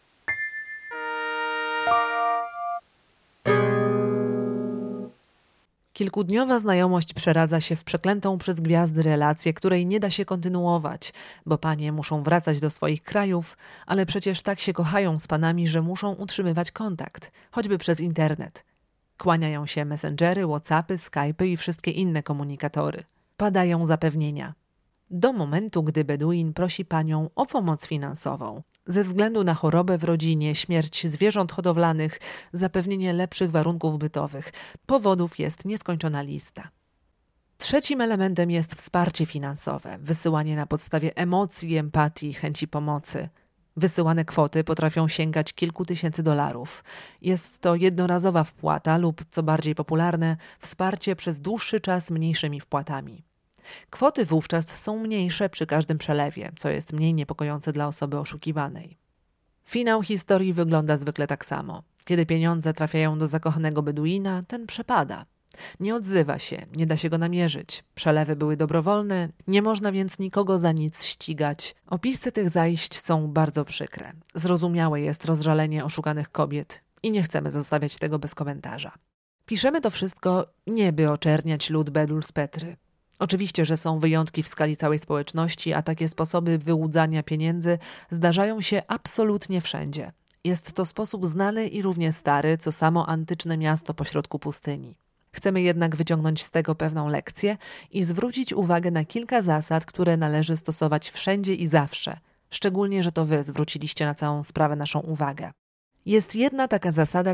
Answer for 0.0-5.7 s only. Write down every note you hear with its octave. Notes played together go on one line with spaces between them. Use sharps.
A6 C7
D#4 A#4
F5 D6
B2 G3 G#3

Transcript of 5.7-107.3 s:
Kilkudniowa znajomość przeradza się w przeklętą przez gwiazdy relację, której nie da się kontynuować, bo panie muszą wracać do swoich krajów, ale przecież tak się kochają z panami, że muszą utrzymywać kontakt, choćby przez internet. Kłaniają się messengery, whatsappy, skypy i wszystkie inne komunikatory. Padają zapewnienia. Do momentu, gdy Beduin prosi panią o pomoc finansową. Ze względu na chorobę w rodzinie, śmierć zwierząt hodowlanych, zapewnienie lepszych warunków bytowych, powodów jest nieskończona lista. Trzecim elementem jest wsparcie finansowe, wysyłanie na podstawie emocji, empatii, chęci pomocy. Wysyłane kwoty potrafią sięgać kilku tysięcy dolarów. Jest to jednorazowa wpłata lub, co bardziej popularne, wsparcie przez dłuższy czas mniejszymi wpłatami. Kwoty wówczas są mniejsze przy każdym przelewie, co jest mniej niepokojące dla osoby oszukiwanej. Finał historii wygląda zwykle tak samo. Kiedy pieniądze trafiają do zakochanego Beduina, ten przepada. Nie odzywa się, nie da się go namierzyć. Przelewy były dobrowolne, nie można więc nikogo za nic ścigać. Opisy tych zajść są bardzo przykre. Zrozumiałe jest rozżalenie oszukanych kobiet i nie chcemy zostawiać tego bez komentarza. Piszemy to wszystko nie by oczerniać lud Bedul z Petry. Oczywiście, że są wyjątki w skali całej społeczności, a takie sposoby wyłudzania pieniędzy zdarzają się absolutnie wszędzie. Jest to sposób znany i równie stary, co samo antyczne miasto pośrodku pustyni. Chcemy jednak wyciągnąć z tego pewną lekcję i zwrócić uwagę na kilka zasad, które należy stosować wszędzie i zawsze, szczególnie, że to wy zwróciliście na całą sprawę naszą uwagę. Jest jedna taka zasada,